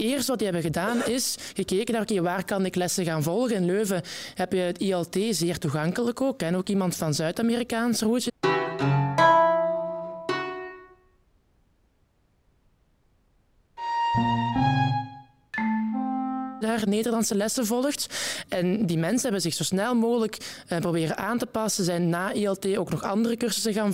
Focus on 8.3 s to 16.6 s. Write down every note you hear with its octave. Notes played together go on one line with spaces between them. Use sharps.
E3 F#4 G4
F#2 C#3 A5
F3 E4
F#4
A#5
A#2 A#3
A#2 C#3 C4 G#5
A3 A6
C4